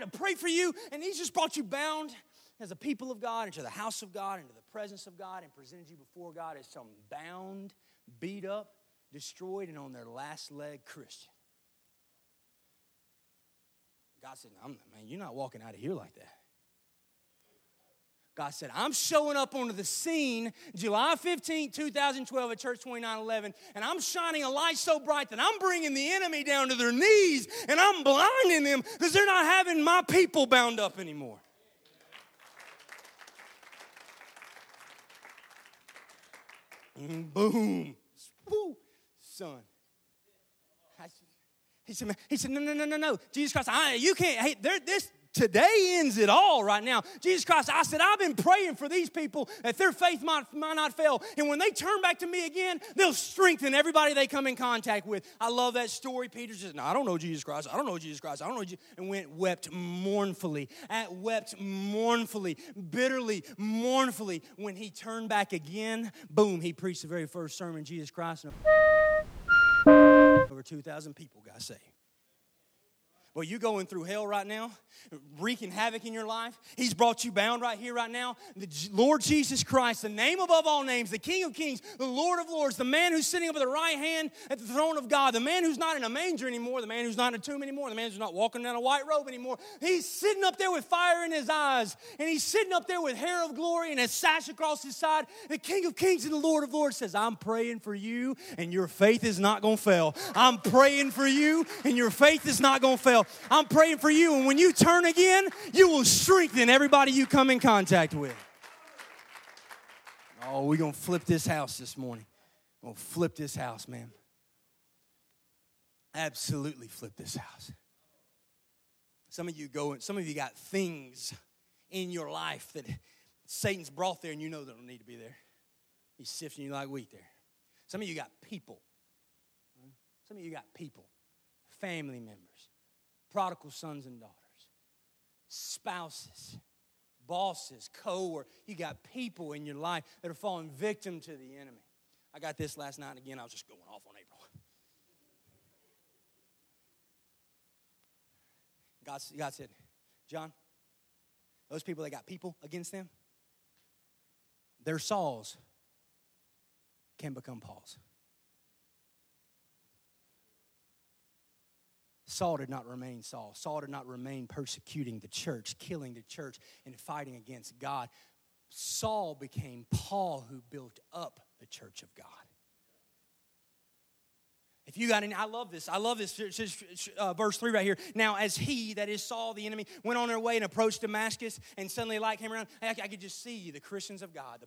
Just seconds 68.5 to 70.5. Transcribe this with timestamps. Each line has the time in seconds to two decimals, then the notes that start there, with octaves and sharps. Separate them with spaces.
68.65 D#5
69.49 F6
69.86 D4 C5 D#5